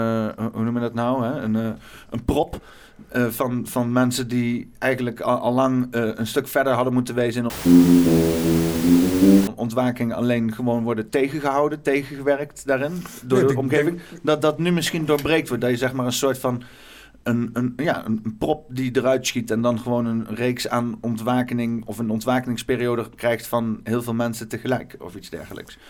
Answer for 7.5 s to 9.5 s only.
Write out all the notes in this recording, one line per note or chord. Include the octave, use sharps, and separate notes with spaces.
F2
F2
E2
E2
F2
F#2
G2